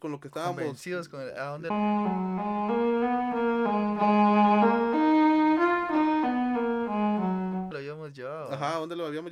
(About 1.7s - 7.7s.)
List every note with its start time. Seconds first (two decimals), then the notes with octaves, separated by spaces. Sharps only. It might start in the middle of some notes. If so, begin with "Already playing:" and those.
Already playing: G#3
2.05 F#3
2.37 G#3
2.69 A#3
3.02 B3
3.33 A#3
3.65 G#3
3.98 G#3
4.62 A#3
4.94 D#4
5.59 F4
5.91 D#4
6.23 B3
6.55 A#3
6.88 G#3
7.20 F#3